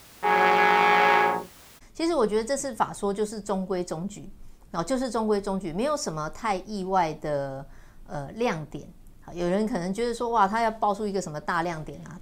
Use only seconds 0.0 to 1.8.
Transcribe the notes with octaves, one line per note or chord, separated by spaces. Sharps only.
A#1 F#3 G#4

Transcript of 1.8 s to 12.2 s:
其实我觉得这次法说就是中规中矩，哦，就是中规中矩，没有什么太意外的呃亮点。有人可能觉得说哇，他要爆出一个什么大亮点啊？